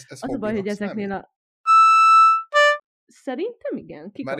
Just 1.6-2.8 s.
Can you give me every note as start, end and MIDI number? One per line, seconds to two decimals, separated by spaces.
1.67 2.36 88
2.55 2.70 74